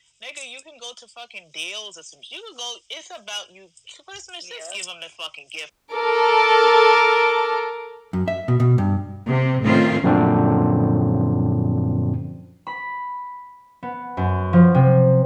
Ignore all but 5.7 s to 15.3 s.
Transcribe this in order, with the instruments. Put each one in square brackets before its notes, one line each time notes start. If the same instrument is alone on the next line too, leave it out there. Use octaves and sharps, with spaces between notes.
[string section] A4 A#4 D6
[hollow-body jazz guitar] F#2
E5
B2
B2
G2
[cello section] C3
A2 D#3 A3 C4 C#4 F4
[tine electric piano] F#2 A#2 D3 F3 C4 D4
[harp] B5
B3
F#2
F3
C3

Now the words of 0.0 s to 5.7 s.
Nigga, you can go to fucking deals or some. You can go. It's about you. Christmas, just give them the fucking gift.